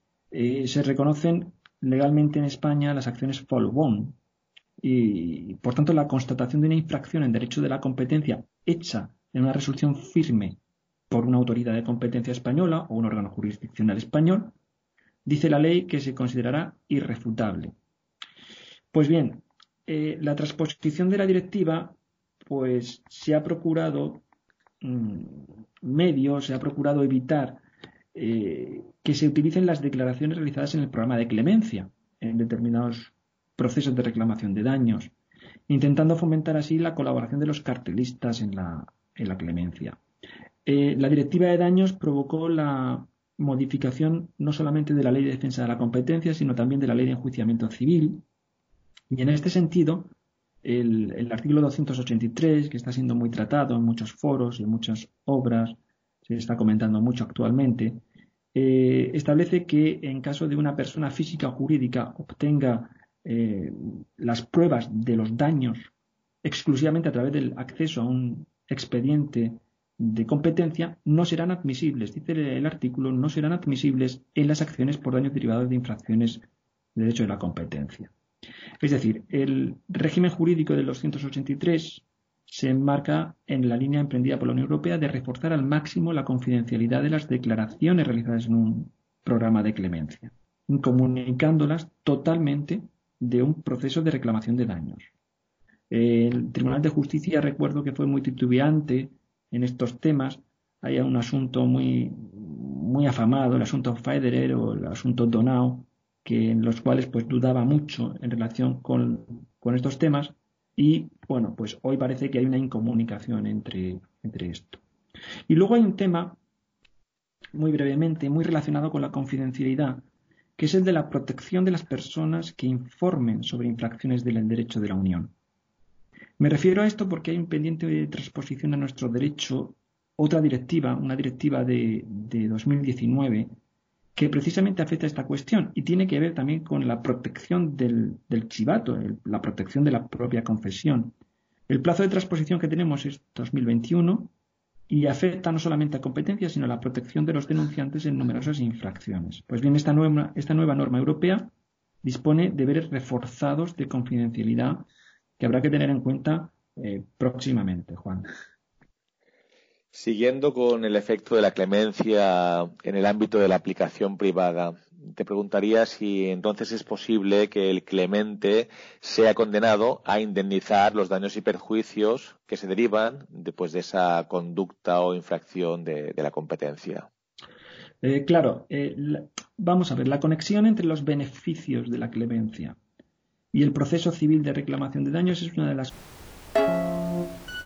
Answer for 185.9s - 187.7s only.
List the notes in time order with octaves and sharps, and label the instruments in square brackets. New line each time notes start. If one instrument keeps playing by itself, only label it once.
[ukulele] C#4 E5 [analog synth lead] G#4
[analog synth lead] F3
F#6